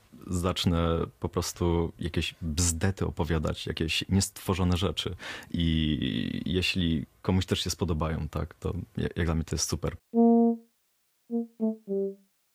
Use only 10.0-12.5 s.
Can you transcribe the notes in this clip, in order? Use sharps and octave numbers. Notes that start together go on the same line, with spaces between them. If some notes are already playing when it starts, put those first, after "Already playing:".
A#3
A#3
A3
G3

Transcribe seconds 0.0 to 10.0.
zacznę po prostu jakieś bzdety opowiadać, jakieś niestworzone rzeczy i jeśli komuś też się spodobają, tak, to jak dla mnie to jest super.